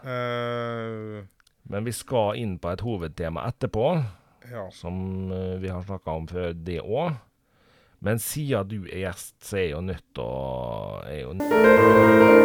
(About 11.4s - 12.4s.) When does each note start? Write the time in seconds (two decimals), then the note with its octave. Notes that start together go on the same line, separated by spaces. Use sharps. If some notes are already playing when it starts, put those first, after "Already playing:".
Already playing: D4
11.51 A3 A#4
11.64 C5
11.77 A2 C5
11.90 C5
12.02 A2 A#4
12.20 A#4
12.28 D4